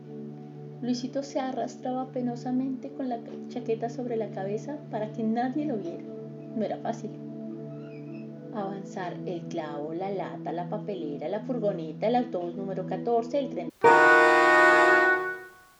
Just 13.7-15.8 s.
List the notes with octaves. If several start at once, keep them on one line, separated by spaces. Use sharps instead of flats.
B2 D#3 F4 F#4 A#4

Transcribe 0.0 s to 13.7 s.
Luisito se arrastraba penosamente con la chaqueta sobre la cabeza para que nadie lo viera. No era fácil. Avanzar el clavo, la lata, la papelera, la furgoneta, el autobús número 14, el tren